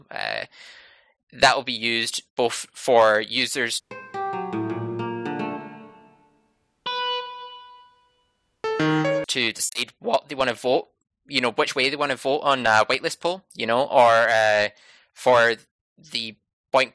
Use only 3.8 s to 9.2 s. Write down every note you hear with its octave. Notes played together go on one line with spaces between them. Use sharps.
C5
G4
F#3
A2
A#2
A#3
D3
A3
B4
A4
D#3
C#5